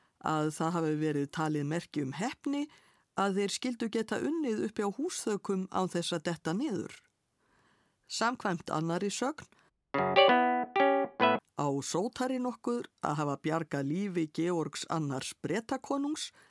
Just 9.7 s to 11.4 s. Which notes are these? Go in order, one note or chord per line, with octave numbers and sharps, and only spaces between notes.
F#2 C#3
G4 C#5 D5
B3 E4
C#4 G4
A2 B3 B4 E5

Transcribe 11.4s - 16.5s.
á sótari nokkur að hafa bjarga lífi Georgs annars bretakonungs